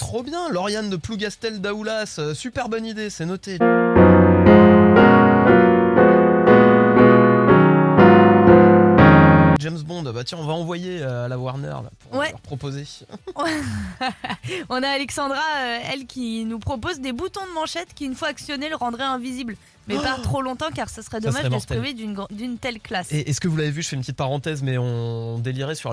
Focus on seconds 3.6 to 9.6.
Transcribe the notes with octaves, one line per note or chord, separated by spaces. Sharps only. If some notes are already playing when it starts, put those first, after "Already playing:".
Already playing: F3 A#3 F4 A#4
F#2 F3 B3 D#4
G#2 F3 G#3
B2 G#3 C#4 F#4 A#4
F#3 A#3 F4 B4
F3 G#3 B3 F#4
A#2 G#3 B3 F#4
B2 G#3 B3 F4
D#3 F#3 C#4 G#4
G#2 F#3 B3 F4
G#2 F3 B3
F2 D#3 G#3 C#4